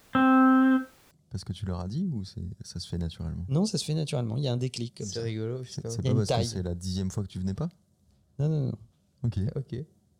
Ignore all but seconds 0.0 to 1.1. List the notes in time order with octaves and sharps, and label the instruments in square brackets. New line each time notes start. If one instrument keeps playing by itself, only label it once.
[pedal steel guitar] C4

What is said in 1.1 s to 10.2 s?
Parce que tu leur as dit ou c'est, ça se fait naturellement? Non, ça se fait naturellement, il y a un déclic comme C'est ça. rigolo, C'est, Il y a pas une parce taille. que c'est la dixième fois que tu venais pas? Non, non, non. Ok, Ok.